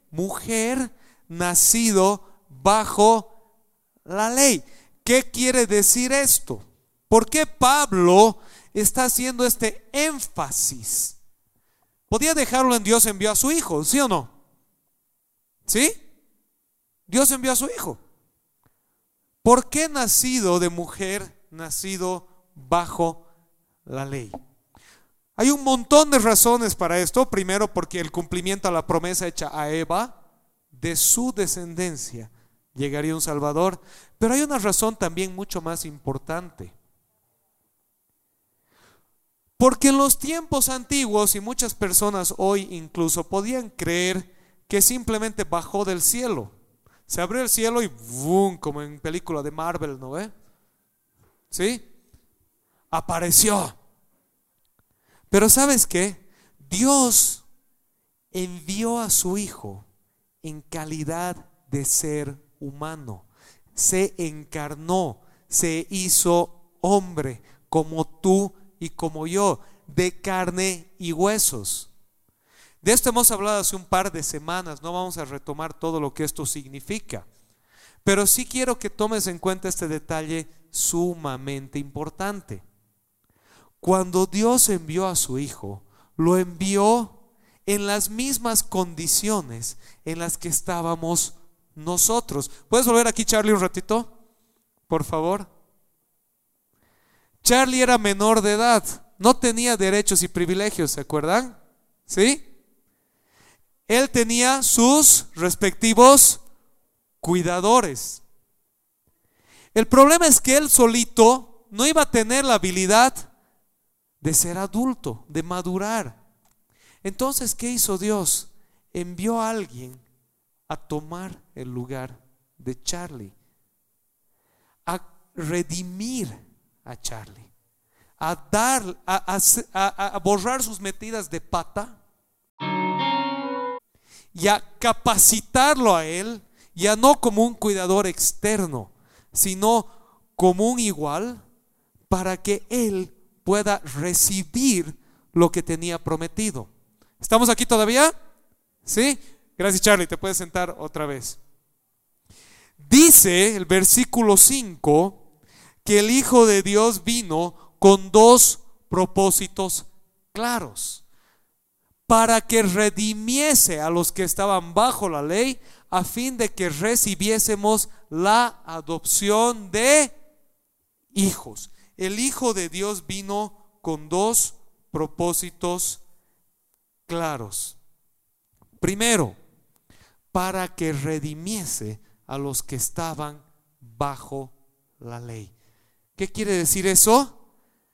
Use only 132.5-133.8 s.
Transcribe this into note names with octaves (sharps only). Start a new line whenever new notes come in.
D3 F#3 D#4 A#5
C4 C#4
B4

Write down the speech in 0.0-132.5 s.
mujer, nacido bajo la ley. ¿Qué quiere decir esto? ¿Por qué Pablo está haciendo este énfasis? Podía dejarlo en Dios envió a su hijo, ¿sí o no? ¿Sí? Dios envió a su hijo. ¿Por qué nacido de mujer, nacido bajo la ley? Hay un montón de razones para esto. Primero, porque el cumplimiento a la promesa hecha a Eva, de su descendencia, llegaría un Salvador. Pero hay una razón también mucho más importante. Porque en los tiempos antiguos y muchas personas hoy incluso podían creer que simplemente bajó del cielo. Se abrió el cielo y ¡boom! como en película de Marvel, ¿no ve? ¿Sí? Apareció. Pero ¿sabes qué? Dios envió a su Hijo en calidad de ser humano. Se encarnó, se hizo hombre como tú y como yo, de carne y huesos. De esto hemos hablado hace un par de semanas, no vamos a retomar todo lo que esto significa, pero sí quiero que tomes en cuenta este detalle sumamente importante. Cuando Dios envió a su Hijo, lo envió en las mismas condiciones en las que estábamos nosotros. ¿Puedes volver aquí, Charlie, un ratito? Por favor. Charlie era menor de edad, no tenía derechos y privilegios, ¿se acuerdan? ¿Sí? Él tenía sus respectivos cuidadores. El problema es que él solito no iba a tener la habilidad de ser adulto, de madurar. Entonces, ¿qué hizo Dios? Envió a alguien a tomar el lugar de Charlie, a redimir a Charlie, a dar, a, borrar sus metidas de pata